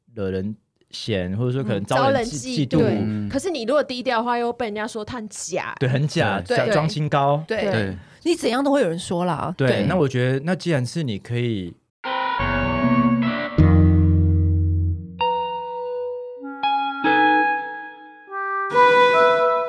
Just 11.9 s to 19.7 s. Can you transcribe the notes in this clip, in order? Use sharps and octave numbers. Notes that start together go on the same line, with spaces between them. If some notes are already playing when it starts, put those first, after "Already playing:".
C4 A#4 B4
F#1 E2 C#5
B1
C3 A#3 B3
D4 E5
F2 D#3
B4 A#5
C#4
G#5
D#4 A4 B4 G#5
G4
B4 B5
E5